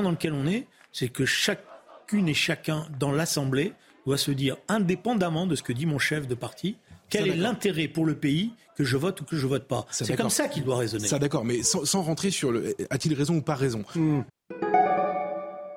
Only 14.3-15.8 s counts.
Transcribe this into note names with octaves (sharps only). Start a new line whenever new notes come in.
B4
G#4
F#5
D5
D5